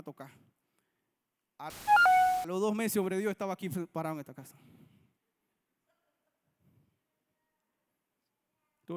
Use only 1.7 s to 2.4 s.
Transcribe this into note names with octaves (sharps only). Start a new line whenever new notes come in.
G#5
F6
F#5